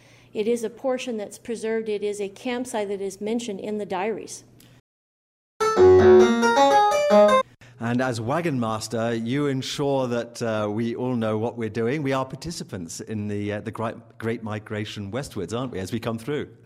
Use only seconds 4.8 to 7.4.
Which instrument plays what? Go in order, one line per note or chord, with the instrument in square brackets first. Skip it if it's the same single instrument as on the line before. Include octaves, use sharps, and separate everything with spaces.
[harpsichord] A4
F#2
D2
A#3
A#4
C#4
G#4
D5
G#3
C5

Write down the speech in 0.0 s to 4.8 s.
It is a portion that's preserved, it is a campsite that is mentioned in the diaries.